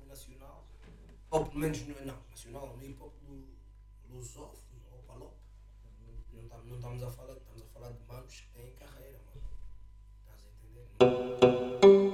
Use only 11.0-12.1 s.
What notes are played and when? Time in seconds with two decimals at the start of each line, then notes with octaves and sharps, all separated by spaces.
11.01 B2
11.42 B2
11.83 G3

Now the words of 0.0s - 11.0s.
nacional. Ou pelo menos, no, não, nacional, no hip hop lu- lusófono ou palop. Não, não estamos a falar, estamos a falar de manos que têm carreira, mano. Estás a entender? Não